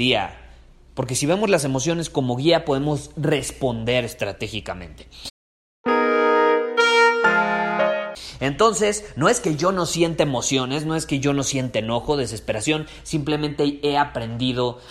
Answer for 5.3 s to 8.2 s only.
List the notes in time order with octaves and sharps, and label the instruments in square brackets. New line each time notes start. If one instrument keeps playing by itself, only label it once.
[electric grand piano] B3 [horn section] D#4 G#4 A#4
[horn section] A#4
[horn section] F3 G#3 [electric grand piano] A5 F6 A6
[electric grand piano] C#5 D#5